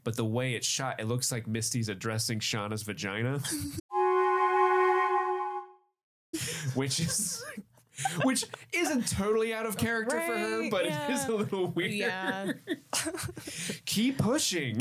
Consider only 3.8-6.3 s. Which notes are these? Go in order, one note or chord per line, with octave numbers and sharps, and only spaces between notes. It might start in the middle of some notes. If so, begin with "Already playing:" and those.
F#4 G#5 C6